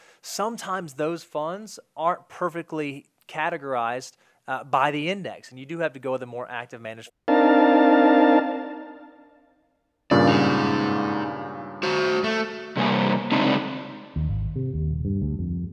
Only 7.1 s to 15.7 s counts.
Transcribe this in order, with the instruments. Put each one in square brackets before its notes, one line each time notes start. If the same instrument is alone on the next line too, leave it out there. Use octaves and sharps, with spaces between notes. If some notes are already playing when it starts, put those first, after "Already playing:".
[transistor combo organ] C4 D4 D#4 A#4 F5 A5
[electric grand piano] G2 A#2 C#3 [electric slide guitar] D5
[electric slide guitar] D#4 G#4
F#4 C5
A3
C3 G3 A#3 G#5
C#3 G#3 C4 D4 D#4
[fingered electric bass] D#2
G#1
C3
D#2
D#1
G2
D2
F2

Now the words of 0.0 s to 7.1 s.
sometimes those funds aren't perfectly categorized uh, by the index, and you do have to go with a more active managed